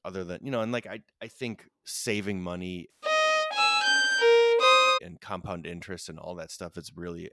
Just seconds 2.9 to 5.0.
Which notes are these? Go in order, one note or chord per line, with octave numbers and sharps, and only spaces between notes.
D#5
G#5 E6
G6
A#4
C5 D#6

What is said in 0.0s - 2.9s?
other than you know and like i i think saving money